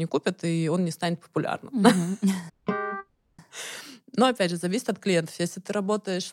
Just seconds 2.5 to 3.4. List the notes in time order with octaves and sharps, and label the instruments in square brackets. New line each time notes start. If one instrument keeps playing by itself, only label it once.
[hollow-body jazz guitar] G#3 [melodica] G4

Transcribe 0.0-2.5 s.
не купят, и он не станет популярным.